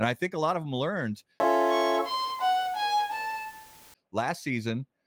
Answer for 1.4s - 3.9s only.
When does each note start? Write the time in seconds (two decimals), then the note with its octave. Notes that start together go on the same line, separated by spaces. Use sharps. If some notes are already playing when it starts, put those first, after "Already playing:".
Already playing: C#4 F4 A4 C#5 E5
1.70 C#6
2.05 C6
2.41 F#5
2.76 G#5
3.12 A5